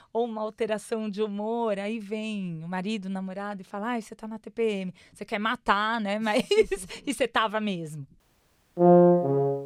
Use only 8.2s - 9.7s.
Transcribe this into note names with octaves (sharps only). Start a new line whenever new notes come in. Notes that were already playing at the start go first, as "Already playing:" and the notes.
F3
C#3